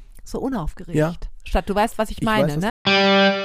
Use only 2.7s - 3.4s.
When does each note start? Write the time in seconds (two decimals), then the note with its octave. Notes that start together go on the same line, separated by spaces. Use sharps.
2.87 G3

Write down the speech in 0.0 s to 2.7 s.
so unaufgeregt Ja. statt. Du weißt, was ich Ich meine, weiß, was ne?